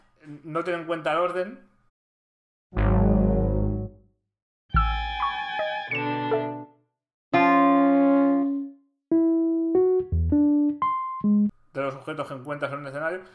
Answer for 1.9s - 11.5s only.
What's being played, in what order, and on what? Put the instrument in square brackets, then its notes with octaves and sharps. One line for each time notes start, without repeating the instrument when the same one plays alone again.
[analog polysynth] G#1 [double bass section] G#2 F#3
[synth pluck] A1 E6 [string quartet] G5 G#5 A6
[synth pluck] B5 C#6
D#5
[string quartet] B2 D3 D4 [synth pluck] C#7 E7
[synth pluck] A4 E5
[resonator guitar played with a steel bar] F3 F4 [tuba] C#4
[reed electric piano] E4
F#4
E2
D4
C6
G#3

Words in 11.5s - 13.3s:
de los objetos que encuentras en un escenario.